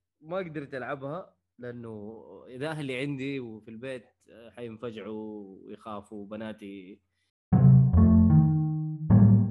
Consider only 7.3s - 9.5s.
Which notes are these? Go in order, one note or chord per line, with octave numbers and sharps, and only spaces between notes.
C3 F#3
F2 A3
D#3
A2 F#3 G3 A#3